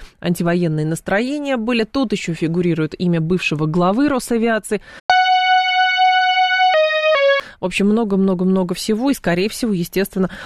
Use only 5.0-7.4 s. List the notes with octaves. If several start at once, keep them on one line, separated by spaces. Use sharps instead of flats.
F#5
D#5
C#5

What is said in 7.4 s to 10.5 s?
в общем, много-много-много всего, и, скорее всего, естественно,